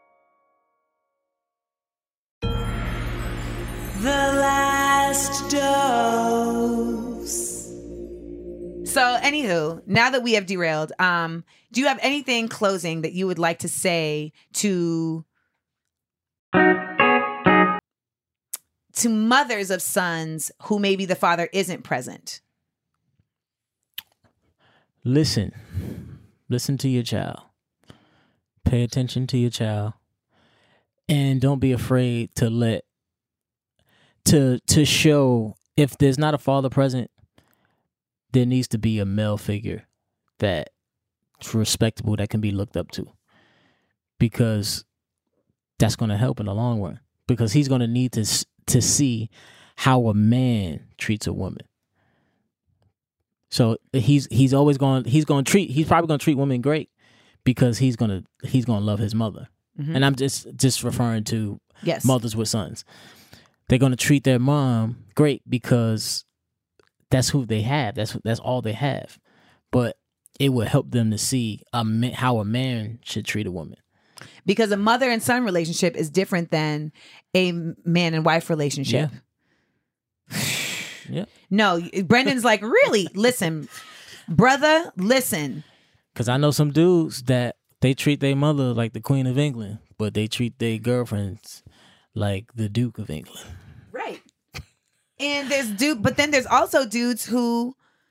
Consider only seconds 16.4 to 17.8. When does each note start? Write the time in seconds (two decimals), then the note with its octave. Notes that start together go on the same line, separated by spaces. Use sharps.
16.54 F#3 D#4 F#4
17.00 B3 G#4 C#5
17.46 F#3 D#4 G#4